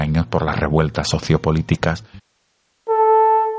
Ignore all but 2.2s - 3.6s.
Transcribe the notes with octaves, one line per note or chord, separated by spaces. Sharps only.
A4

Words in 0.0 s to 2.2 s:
años por las revueltas sociopolíticas